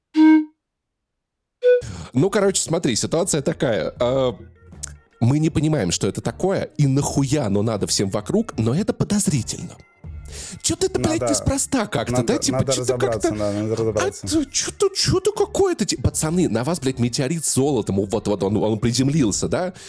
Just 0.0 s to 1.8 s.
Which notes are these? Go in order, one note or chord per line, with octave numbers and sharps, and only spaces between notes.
D#4
B4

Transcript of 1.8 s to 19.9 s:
Ну, короче, смотри, ситуация такая. а, мы не понимаем, что это такое, и нахуя оно надо всем вокруг, но это подозрительно. Что-то это, блядь, Надо- неспроста как-то, Надо, да? Типа, надо что-то как-то... да, надо разобраться. А что-то, что-то какое-то... ти- Пацаны, на вас, блядь, метеорит с золотом, вот-вот он, он приземлился, да?